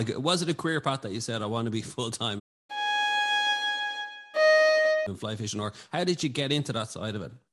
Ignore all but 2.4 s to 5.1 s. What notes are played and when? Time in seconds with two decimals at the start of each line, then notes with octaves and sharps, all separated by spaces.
2.75 G#5
4.36 D#5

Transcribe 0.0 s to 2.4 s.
Like, was it a career path that you said I want to be full time